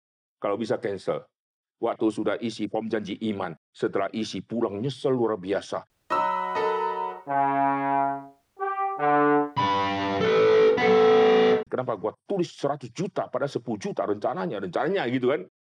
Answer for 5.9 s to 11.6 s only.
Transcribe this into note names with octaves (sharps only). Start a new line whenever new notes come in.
F#3 F#4 D#5 B5 E6
A4 A#4 D#5
C#3
G4
D3
G2 B5
A4 B4
B3 A4